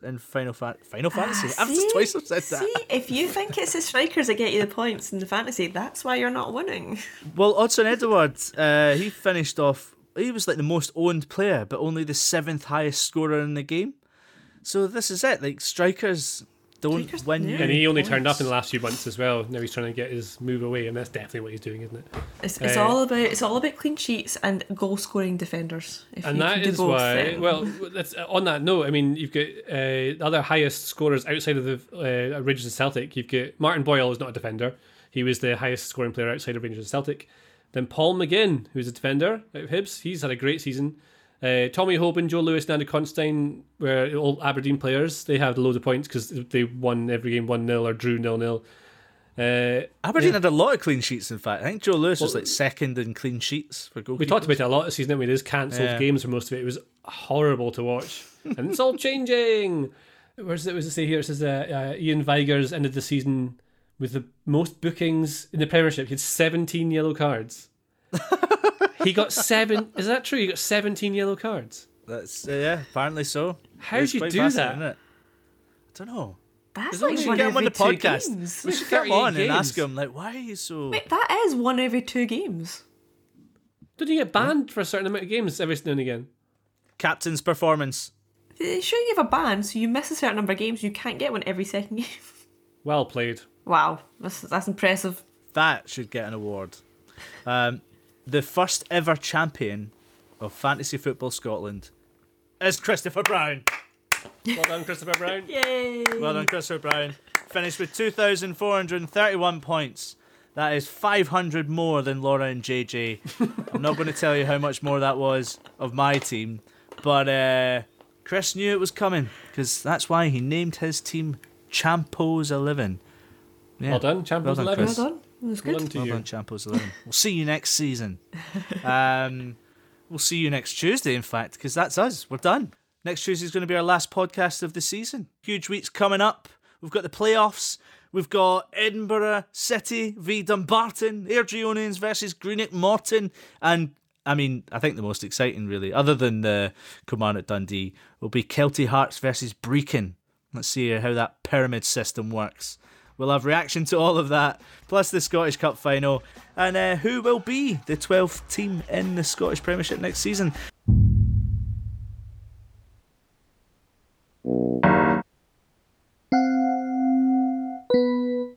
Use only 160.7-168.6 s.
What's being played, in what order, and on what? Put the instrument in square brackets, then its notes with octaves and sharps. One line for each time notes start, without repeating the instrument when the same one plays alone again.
[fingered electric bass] D1 G#1 G2 A#2
[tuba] B1
[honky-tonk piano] F#1 [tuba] D#2
[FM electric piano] C4 F5 F#5
B3 B4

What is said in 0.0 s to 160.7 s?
in Final Fa- Final Fantasy. Ah, I've see? twice I've said that. See, if you think it's the strikers that get you the points in the fantasy, that's why you're not winning. Well, Odsonne Edouard, uh, he finished off. He was like the most owned player, but only the seventh highest scorer in the game. So this is it. Like strikers, don't win. And he only turned up in the last few months as well. Now he's trying to get his move away, and that's definitely what he's doing, isn't it? It's, it's Uh, all about it's all about clean sheets and goal scoring defenders. If and you that can do both, why. then- Well, that's on that note. I mean, you've got uh, the other highest scorers outside of the uh, Rangers and Celtic. You've got Martin Boyle is not a defender. He was the highest scoring player outside of Rangers and Celtic. Then Paul McGinn, who's a defender out of Hibs. He's had a great season. Uh, Tommy Hoban, Joe Lewis, and Andy Considine were all Aberdeen players. They had loads of points because they won every game 1 0 or drew 0 0. Uh, Aberdeen yeah. had a lot of clean sheets. In fact, I think Joe Lewis was like second in clean sheets for goalkeepers. We talked about it a lot this season. didn't we? There's cancelled Yeah. games for most of it. It was horrible to watch, and it's all changing. Where's it? Was it say here? It says uh, uh, Iain Vigurs ended the season with the most bookings in the Premiership. He had 17 yellow cards. He got seven. Is that true? He got 17 yellow cards. That's uh, yeah, apparently so. How It's do you do fascinating, that? isn't it? I don't know. That's like as you one get him on the two podcast, games. we should get him on and ask him like, why are you so? Wait, that is one every two games. Did you get banned for a certain amount of games every now and again? Captain's performance. They sure you have a ban, so you miss a certain number of games. You can't get one every second game. Well played. wow, that's that's impressive. That should get an award. Um, the first ever champion of fantasy football Scotland is Christopher Brown. Well done, Christopher Brown. Yay! Well done, Christopher Brown. Finished with 2,431 points. That is 500 more than Laura and JJ. I'm not going to tell you how much more that was of my team, but uh, Chris knew it was coming because that's why he named his team Champos 11. Yeah. Well done, Champos 11. Chris. Well done. That was good. Well done to Well you. done, Champos 11. We'll see you next season. Um, we'll see you next Tuesday, in fact, because that's us. We're done. Next Tuesday is going to be our last podcast of the season. Huge weeks coming up. We've got the playoffs. We've got Edinburgh City v Dumbarton, Airdrieonians versus Greenock Morton, and I mean, I think the most exciting, really, other than the Kilmarnock Dundee, will be Kelty Hearts versus Brechin. Let's see how that pyramid system works. We'll have reaction to all of that, plus the Scottish Cup final, and uh, who will be the 12th team in the Scottish Premiership next season.